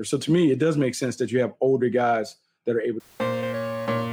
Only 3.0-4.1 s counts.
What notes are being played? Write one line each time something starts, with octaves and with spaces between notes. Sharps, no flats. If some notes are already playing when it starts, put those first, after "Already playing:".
A#2 C5
C5
C#5
A#2 C#5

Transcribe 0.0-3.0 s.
So to me, it does make sense that you have older guys that are able